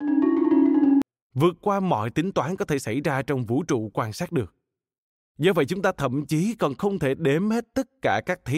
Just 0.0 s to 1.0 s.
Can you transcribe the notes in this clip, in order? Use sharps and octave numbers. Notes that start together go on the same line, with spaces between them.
D4
C#4 D#4
E4 F#4
D#4 F4
E4
C#4 D#4
D#4
D4
C#4